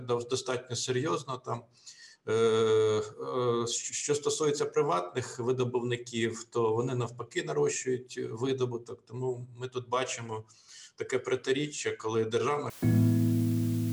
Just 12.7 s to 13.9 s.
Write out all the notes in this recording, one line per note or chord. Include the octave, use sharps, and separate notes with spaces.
A2 E3 G#3 B3 E4